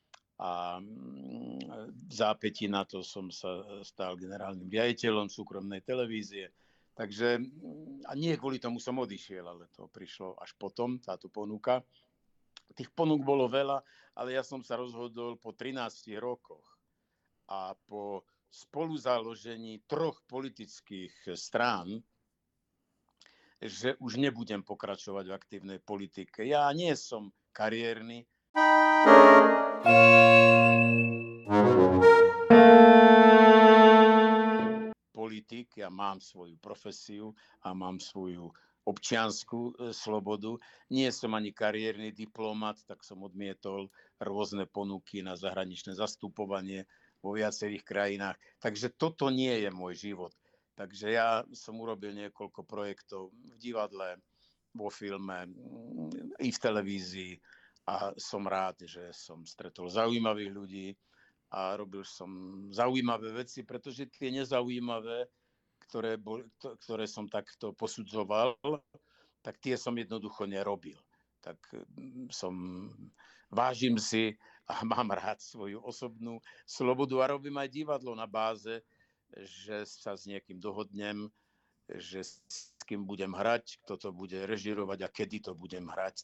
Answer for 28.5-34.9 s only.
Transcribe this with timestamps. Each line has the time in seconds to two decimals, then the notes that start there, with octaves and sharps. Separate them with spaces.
28.56 D#4 G5 B5
29.05 A3 C#4 D4 G#4 A#4 D#5
29.86 A#2 F4 C#5 F5 E7
31.48 G#2
31.61 B2
31.74 F#2
31.87 F#2
32.01 A#4
32.50 A3 A#3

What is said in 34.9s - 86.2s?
politik, ja mám svoju profesiu a mám svoju občianskú e, slobodu. Nie som ani kariérny diplomat, tak som odmietol rôzne ponuky na zahraničné zastupovanie vo viacerých krajinách. Takže toto nie je môj život. Takže ja som urobil niekoľko projektov v divadle, vo filme, i v televízii a som rád, že som stretol zaujímavých ľudí a robil som zaujímavé veci, pretože tie nezaujímavé, ktoré, bol, ktoré som takto posudzoval, tak tie som jednoducho nerobil. Tak mm, som, vážim si a mám rád svoju osobnú slobodu a robím aj divadlo na báze, že sa s niekým dohodnem, že s kým budem hrať, kto to bude režirovať a kedy to budem hrať.